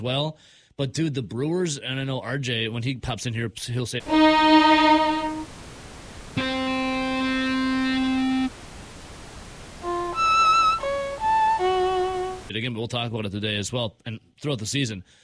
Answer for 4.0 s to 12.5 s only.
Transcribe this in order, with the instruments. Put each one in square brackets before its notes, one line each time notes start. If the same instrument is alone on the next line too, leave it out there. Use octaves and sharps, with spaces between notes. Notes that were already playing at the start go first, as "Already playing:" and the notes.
[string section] D#4
[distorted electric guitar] C4 C5
[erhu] F4
E6
C#5
A5
F#4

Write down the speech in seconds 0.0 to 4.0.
well. But dude, the Brewers, and I know RJ when he pops in here, he'll say